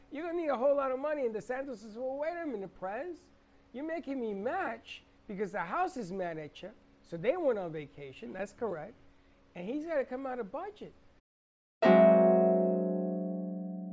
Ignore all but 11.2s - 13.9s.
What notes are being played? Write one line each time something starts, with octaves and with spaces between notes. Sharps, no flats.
F#3 G#3 C4 D4 A#4 E5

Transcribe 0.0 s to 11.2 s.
You're going to need a whole lot of money. And DeSantis says, well, wait a minute, Prez. You're making me match because the House is mad at you. So they went on vacation. That's correct. And he's got to come out of budget.